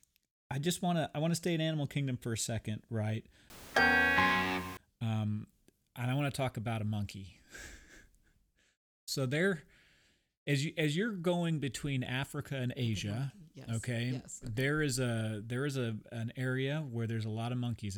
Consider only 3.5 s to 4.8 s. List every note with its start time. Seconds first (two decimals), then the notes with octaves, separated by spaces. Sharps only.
3.76 E2 C#4 A#4 G5 G6
4.18 F#2 G#5 C6